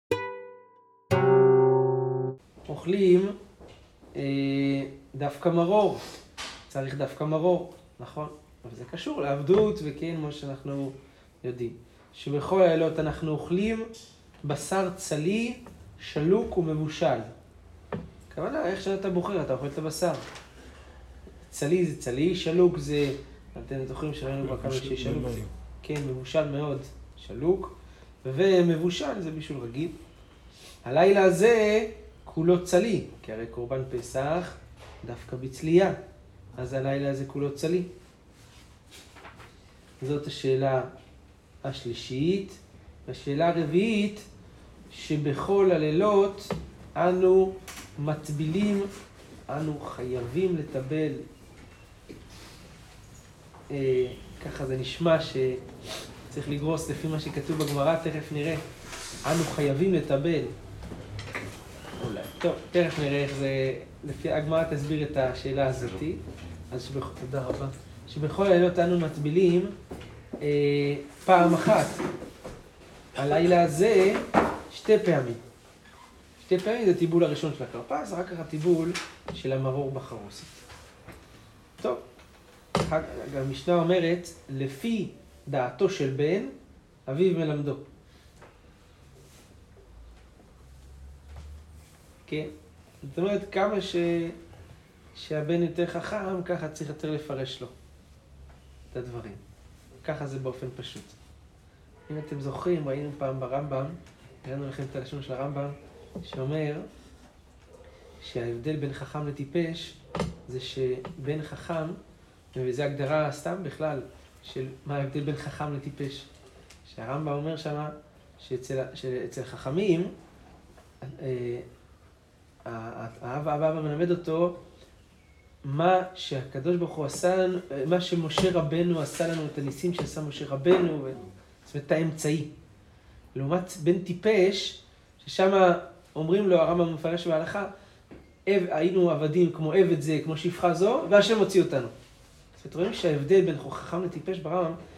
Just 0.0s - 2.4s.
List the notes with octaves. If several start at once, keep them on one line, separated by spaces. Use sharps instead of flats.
B4
C3 F#3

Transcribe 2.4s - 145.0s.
אוכלים דווקא מרור, צריך דווקא מרור, נכון? אבל זה קשור לעבדות וכן, כמו שאנחנו יודעים. שבכל הלילות אנחנו אוכלים בשר צלי, שלוק ומבושל. הכוונה, איך שאתה בוחר, אתה אוכל את הבשר. צלי זה צלי, שלוק זה, אתם זוכרים שראינו כבר כמה ששלוק, כן, מבושל מאוד, שלוק, ומבושל זה בישול רגיל. הלילה הזה כולו צלי, כי הרי קורבן פסח דווקא בצלייה, אז הלילה הזה כולו צלי. זאת השאלה השלישית. והשאלה הרביעית, שבכל הלילות אנו מטבילים, אנו חייבים לטבל. אה, ככה זה נשמע שצריך לגרוס לפי מה שכתוב בגמרא, תכף נראה. אנו חייבים לטבל. אולי. טוב, תכף נראה איך זה, לפי הגמרא תסביר את השאלה הזאתי. אז שבכל, תודה רבה. שבכל הלילות אנו מטבילים אה, פעם אחת. הלילה הזה שתי פעמים. שתי פעמים זה טיבול הראשון של הכרפס, אחר כך הטיבול של המרור בחרוסת. טוב, המשנה אומרת, לפי דעתו של בן, אביו מלמדו. כן? זאת אומרת, כמה ש... שהבן יותר חכם, ככה צריך יותר לפרש לו את הדברים. ככה זה באופן פשוט. אם אתם זוכרים, ראינו פעם ברמב"ם, הראינו לכם את הלשון של הרמב"ם, שאומר שההבדל בין חכם לטיפש זה שבן חכם, וזו הגדרה סתם בכלל של מה ההבדל בין חכם לטיפש. שהרמב"ם אומר שמה שאצל, שאצל חכמים, אה, האב האבא מלמד אותו מה שהקדוש ברוך הוא עשה לנו, מה שמשה רבנו עשה לנו, את הניסים שעשה משה רבנו, זאת אומרת, את האמצעי. לעומת בן טיפש, ששם אומרים לו, הרמב"ם מפרש בהלכה, היינו עבדים כמו עבד זה, כמו שפחה זו, והשם הוציא אותנו. זאת אומרת, רואים שההבדל בין חכם לטיפש ברמב"ם,